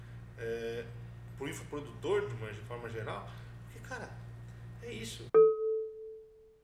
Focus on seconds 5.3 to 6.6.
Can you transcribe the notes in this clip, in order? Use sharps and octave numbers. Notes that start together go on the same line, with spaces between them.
A4